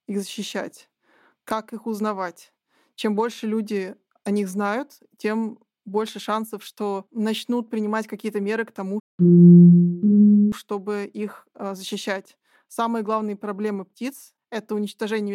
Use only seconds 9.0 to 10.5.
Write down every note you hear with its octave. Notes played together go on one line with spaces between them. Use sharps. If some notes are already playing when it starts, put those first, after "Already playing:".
F3
G#3